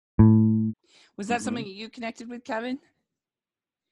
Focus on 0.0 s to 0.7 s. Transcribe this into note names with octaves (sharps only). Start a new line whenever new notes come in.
A2